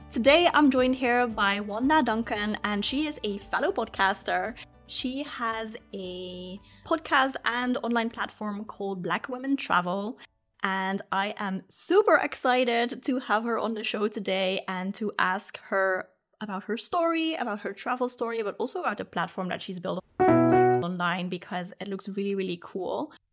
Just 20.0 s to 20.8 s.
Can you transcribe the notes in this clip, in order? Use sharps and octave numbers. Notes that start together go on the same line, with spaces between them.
F#4
B2 E4
F#4